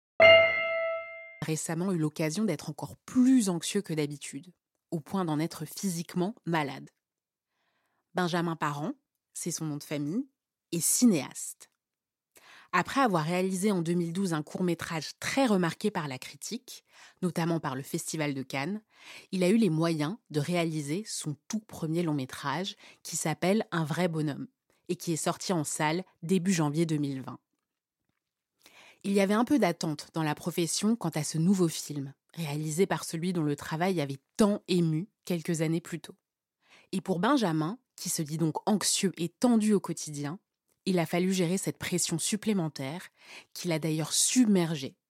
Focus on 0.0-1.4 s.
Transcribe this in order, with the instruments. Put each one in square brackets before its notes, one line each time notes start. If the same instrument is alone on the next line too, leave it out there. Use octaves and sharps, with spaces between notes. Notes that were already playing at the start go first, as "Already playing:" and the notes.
[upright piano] E5 C7 F7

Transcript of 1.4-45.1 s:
récemment eu l'occasion d'être encore plus anxieux que d'habitude, au point d'en être physiquement malade. Benjamin Parent, c'est son nom de famille, est cinéaste. Après avoir réalisé en 2012 un court métrage très remarqué par la critique, notamment par le Festival de Cannes, il a eu les moyens de réaliser son tout premier long métrage qui s'appelle Un vrai bonhomme et qui est sorti en salle début janvier 2020. Il y avait un peu d'attente dans la profession quant à ce nouveau film, réalisé par celui dont le travail avait tant ému quelques années plus tôt. Et pour Benjamin, qui se dit donc anxieux et tendu au quotidien, il a fallu gérer cette pression supplémentaire qu'il a d'ailleurs submergé